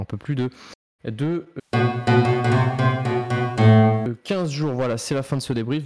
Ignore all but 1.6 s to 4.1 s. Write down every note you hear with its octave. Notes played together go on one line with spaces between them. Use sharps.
B2
B2
B2
B2
C3
C3
B2
B2
A2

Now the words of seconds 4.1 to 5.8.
15 jours. Voilà, c'est la fin de ce débrief.